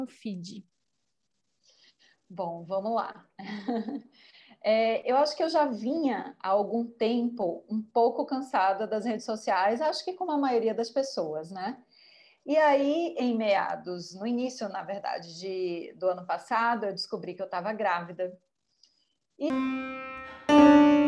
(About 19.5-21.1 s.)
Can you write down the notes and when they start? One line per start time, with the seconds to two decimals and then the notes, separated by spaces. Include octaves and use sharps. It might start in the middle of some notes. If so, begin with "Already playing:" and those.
Already playing: C4
20.49 D4
20.58 C#4